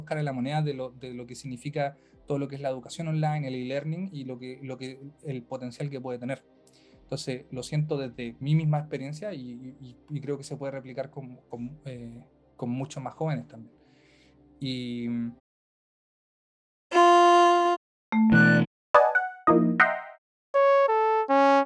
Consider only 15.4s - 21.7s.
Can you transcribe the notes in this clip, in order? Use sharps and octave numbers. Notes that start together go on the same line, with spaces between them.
F4
A3
B2 E3 D5 F#6
B4 D5 D#5 F#5 G#5 A5
F#5
F3 A#3 D#4 E4 D#5
D#5 E5 F#5 G5 A#5 C6
C#5
A4
C#4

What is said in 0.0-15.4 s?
caras de la moneda de lo, de lo que significa todo lo que es la educación online, el e-learning y lo que, lo que, el potencial que puede tener. Entonces, lo siento desde mi misma experiencia y, y, creo que se puede replicar con, con, eh, con, muchos más jóvenes también. Y,